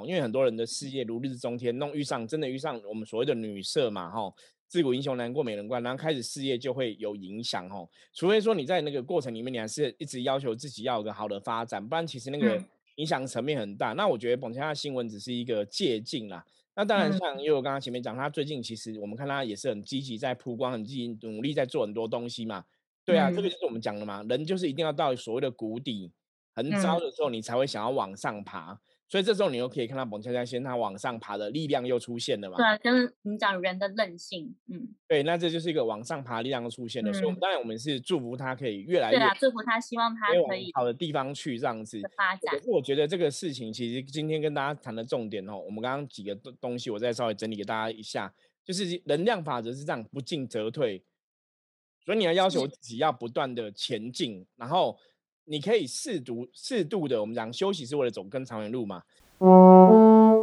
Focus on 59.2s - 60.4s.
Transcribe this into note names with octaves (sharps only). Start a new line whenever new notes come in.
F#3
A3